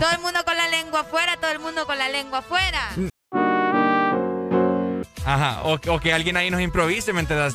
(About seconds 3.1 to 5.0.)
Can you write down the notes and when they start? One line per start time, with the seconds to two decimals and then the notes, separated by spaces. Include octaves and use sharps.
3.33 D3 G3 A#3 D#4 F#4
3.72 D3 G3 A#3 D#4 G4
4.12 F#2 F#3 A#3 F#4 C5
4.51 F#2 F#3 A#3 F#4 C5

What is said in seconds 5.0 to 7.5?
Ajá, o, o que alguien ahí nos improvise, ¿me entiendes?